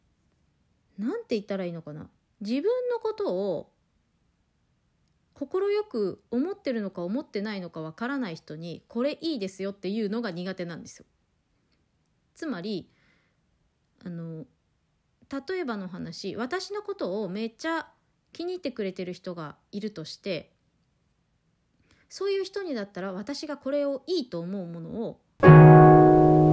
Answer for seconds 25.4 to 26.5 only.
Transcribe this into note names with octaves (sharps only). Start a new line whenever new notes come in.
D#3 B3 F#4 G#4 C#5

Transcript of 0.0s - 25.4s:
なんて言ったらいいのかな自分のことを快く思ってるのか思ってないのかわからない人にこれいいですよっていうのが苦手なんですよ。つまりあの例えばの話私のことをめっちゃ気に入ってくれてる人がいるとしてそういう人にだったら私がこれをいいと思うものを